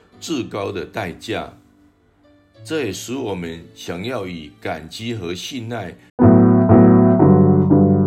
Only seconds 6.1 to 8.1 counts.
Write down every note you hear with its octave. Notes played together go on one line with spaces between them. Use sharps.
A2 F#3 B3
A2 F#3 B3
G2 D3 F#3
G2 D3 F#3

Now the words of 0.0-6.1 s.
至高的代价。这也使我们想要以感激和信赖